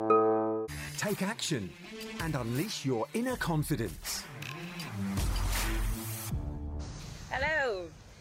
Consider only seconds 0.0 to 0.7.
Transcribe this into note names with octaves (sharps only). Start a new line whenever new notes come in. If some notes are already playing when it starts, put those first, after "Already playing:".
Already playing: A2
A4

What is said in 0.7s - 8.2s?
take action, and unleash your inner confidence. Hello.